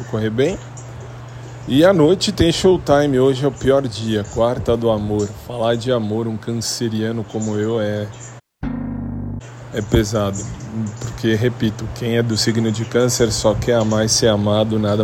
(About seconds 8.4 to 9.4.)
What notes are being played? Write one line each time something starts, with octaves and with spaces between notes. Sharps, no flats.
G1 G2 A#3 C4